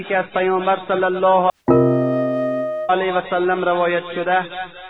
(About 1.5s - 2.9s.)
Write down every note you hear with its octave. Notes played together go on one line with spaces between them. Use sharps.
C3 F4 A#4 D#5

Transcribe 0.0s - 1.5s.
که از پیامبر صلی الله